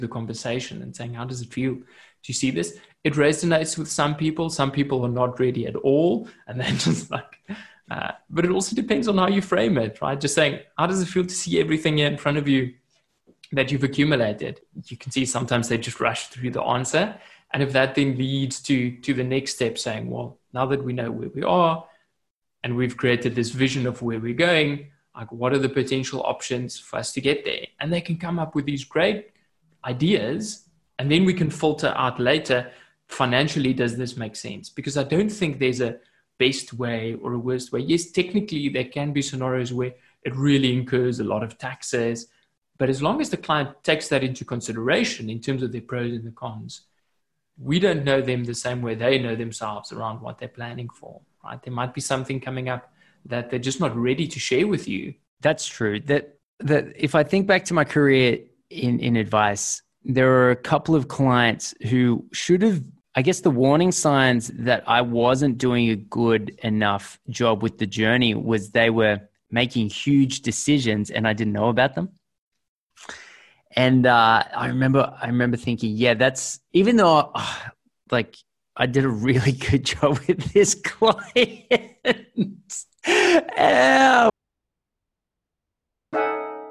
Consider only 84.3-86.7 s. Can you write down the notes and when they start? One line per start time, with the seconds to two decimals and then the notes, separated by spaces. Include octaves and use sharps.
86.13 C#4 D#4 A4 E5 F#5 G#5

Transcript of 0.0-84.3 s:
the conversation and saying how does it feel? Do you see this? It resonates with some people. Some people are not ready at all. And then just like uh, but it also depends on how you frame it right? Just saying how does it feel to see everything in front of you that you've accumulated? You can see sometimes they just rush through the answer. And if that then leads to to the next step saying well now that we know where we are and we've created this vision of where we're going like what are the potential options for us to get there? And they can come up with these great ideas and then we can filter out later financially does this make sense? Because i don't think there's a best way or a worst way. Yes technically there can be scenarios where it really incurs a lot of taxes but as long as the client takes that into consideration in terms of their pros and the cons we don't know them the same way they know themselves around what they're planning for right? There might be something coming up that they're just not ready to share with you. That's true. That that if I think back to my career in in advice, there are a couple of clients who should have I guess the warning signs that I wasn't doing a good enough job with the journey was they were making huge decisions and I didn't know about them. And uh, I remember, I remember thinking, yeah, that's even though, like, I did a really good job with this client. oh